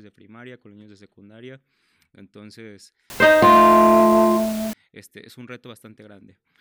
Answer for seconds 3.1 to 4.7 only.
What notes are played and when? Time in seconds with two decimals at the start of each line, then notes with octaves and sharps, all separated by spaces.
3.20 D#4 C5
3.42 A3 F4